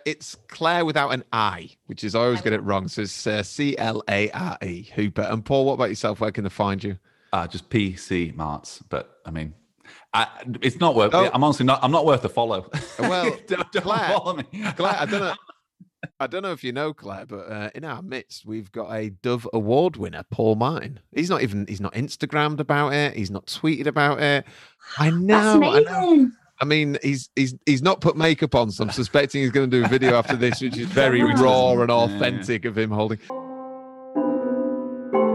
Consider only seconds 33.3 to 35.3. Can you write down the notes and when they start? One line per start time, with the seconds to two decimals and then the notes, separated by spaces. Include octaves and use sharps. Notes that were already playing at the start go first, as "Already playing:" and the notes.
Already playing: C4 C5 G5 C6
34.15 B3 D4 F#4 C5 E5 B5
34.28 C4
34.41 B3
35.13 A3 G4 C5 G5 C6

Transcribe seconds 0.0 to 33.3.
it's Claire without an I, which is I always get it wrong. So it's uh, C L A R E Hooper. And Paul, what about yourself? Where can they find you? Uh, just PC Marts. But I mean, I, it's not worth. Oh. I'm honestly not. I'm not worth a follow. Well, don't, don't Claire- follow me. Claire, I don't know. I don't know if you know Claire, but uh, in our midst, we've got a Dove Award winner, Paul Martin. He's not even he's not Instagrammed about it. He's not tweeted about it. I That's know. I, know. I mean, he's he's he's not put makeup on, so I'm suspecting he's going to do a video after this, which is very Wow. raw and Yeah. authentic of him holding.